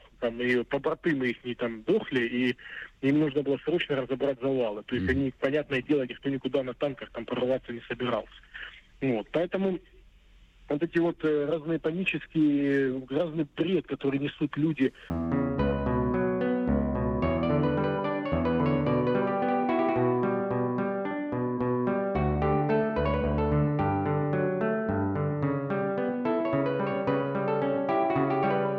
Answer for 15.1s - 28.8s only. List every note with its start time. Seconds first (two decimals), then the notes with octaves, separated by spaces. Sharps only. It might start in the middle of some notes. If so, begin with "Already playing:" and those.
Already playing: E2
15.32 C#3
15.58 C#2 B4
15.86 B2
16.14 F#3
16.41 B3
16.68 C#2
16.95 B2
17.22 E2 C#5
17.43 D5
17.50 D3
17.63 B4
17.77 G3
17.84 B4
18.04 D4 D5
18.25 C#5
18.32 E2
18.45 B4
18.60 D3
18.66 C#5
18.86 B2 D5
19.07 B4
19.15 G3
19.27 G4
19.42 B3
19.48 G4
19.69 E4 F#4
19.79 G4
19.89 F#4
19.96 B2
20.23 G3
20.51 B2
20.78 G3
21.05 D4
21.32 B2
21.61 B2
21.87 G3
22.15 D2 F#4
22.42 D3 G4
22.69 A3 A4
22.96 D2 B4
23.06 C#5
23.14 B4
23.24 D2
23.38 A4
23.52 D3
23.79 G2 G4
24.06 D3
24.33 F#3
24.61 A3
24.89 G2
25.15 D3
25.43 C#3
25.70 G3
25.98 B3
26.25 E4 A4
26.45 C#5
26.53 C#3
26.66 B4
26.79 G3
26.87 C#5
27.07 C#3 B4
27.35 G3
27.48 A4
27.62 C#4
27.89 E4 G4
28.10 F#4
28.16 C#3
28.30 G4
28.43 G3 C#5
28.50 B4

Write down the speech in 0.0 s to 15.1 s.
Там и побратымы их не там дохли, и им нужно было срочно разобрать завалы. То есть mm-hmm. они, понятное дело, никто никуда на танках там прорваться не собирался. Вот, поэтому вот эти вот э, разные панические, разный бред, который несут люди